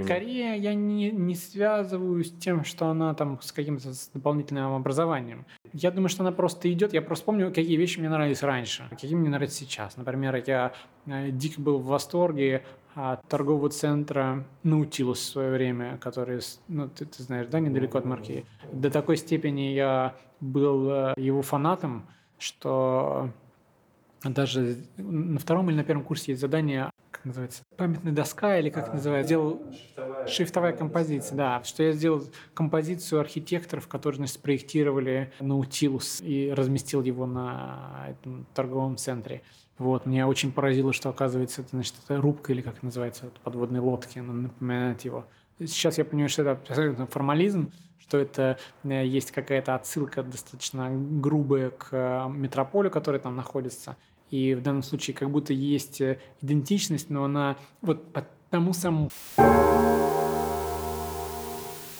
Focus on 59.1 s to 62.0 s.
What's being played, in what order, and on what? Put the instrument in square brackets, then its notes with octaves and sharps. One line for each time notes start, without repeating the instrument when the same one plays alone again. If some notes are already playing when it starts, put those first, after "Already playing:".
[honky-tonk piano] D#2 C#5 [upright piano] G#4 A4 C6 [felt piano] G5